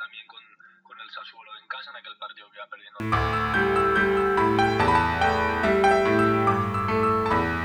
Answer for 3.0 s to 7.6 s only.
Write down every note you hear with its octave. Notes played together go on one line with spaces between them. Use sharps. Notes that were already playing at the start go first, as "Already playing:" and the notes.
Already playing: A2
D2 D6
E6
G3 G6
E6
G3 G6
E6
A2 B5
G5
E2 A5
B5
A5
A3 G5
G3 E5
G5
E5
A2
E6
G2 D6
E6
A3
E6
A5
E2 B5